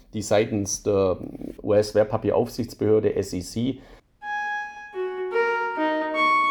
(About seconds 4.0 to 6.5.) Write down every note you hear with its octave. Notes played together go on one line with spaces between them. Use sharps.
G#5
F#4
A#4
D#4
C#6